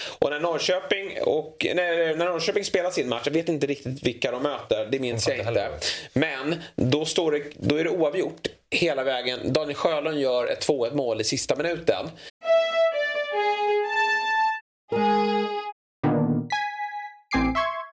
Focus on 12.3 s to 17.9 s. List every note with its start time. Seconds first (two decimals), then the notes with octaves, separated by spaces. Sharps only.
12.47 E5
12.93 D5
13.34 G#4
13.86 A5
14.92 G#3 G#4 A#4
16.03 A#2 D3 D#3 A#3 B3 D4
16.50 G#5 B6
17.31 A1 C4 G#5 D6 C7 D7
17.55 E5 C6 C#6 G#6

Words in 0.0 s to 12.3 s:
Och när Norrköping, och, när, när Norrköping spelar sin match, jag vet inte riktigt vilka de möter, det minns jag inte. Men då, står det, då är det oavgjort hela vägen. Daniel Sjölund gör ett 2-1 mål i sista minuten.